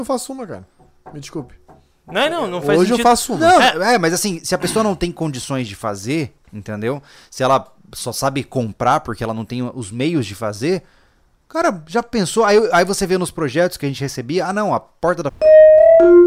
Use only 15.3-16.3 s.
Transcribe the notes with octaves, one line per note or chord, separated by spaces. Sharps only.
D#5
E5
F4